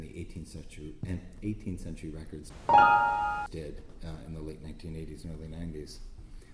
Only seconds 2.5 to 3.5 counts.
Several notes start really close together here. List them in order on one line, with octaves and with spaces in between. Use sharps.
A#5 G#5 F6 D#6